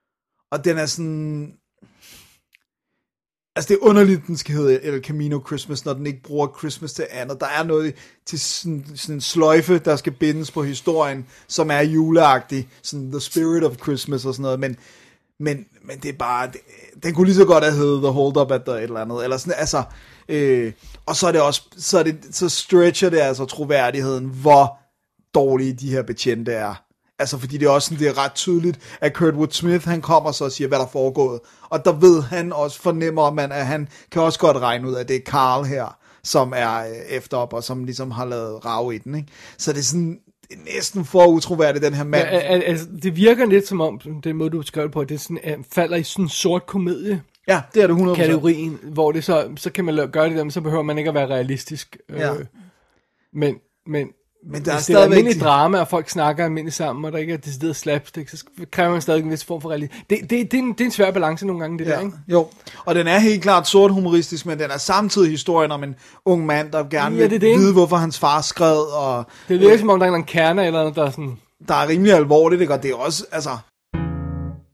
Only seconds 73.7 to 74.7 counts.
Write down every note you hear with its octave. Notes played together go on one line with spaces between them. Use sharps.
E2 C#3 E3